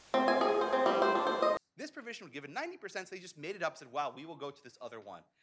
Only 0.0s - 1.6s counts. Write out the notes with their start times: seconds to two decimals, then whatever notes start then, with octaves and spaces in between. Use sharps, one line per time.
0.14 C4
0.28 G#5
0.41 G#4
0.61 C5
0.73 C4
0.86 G3
1.02 C5
1.15 D4
1.27 C5
1.42 D#5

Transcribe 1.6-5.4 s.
this provision would give it 90%, so they just made it up and said, wow, we will go to this other one.